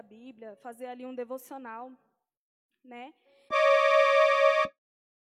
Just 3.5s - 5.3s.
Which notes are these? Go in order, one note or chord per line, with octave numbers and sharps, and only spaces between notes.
C#5 D#5 D6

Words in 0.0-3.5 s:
Bíblia, fazer ali um devocional, né?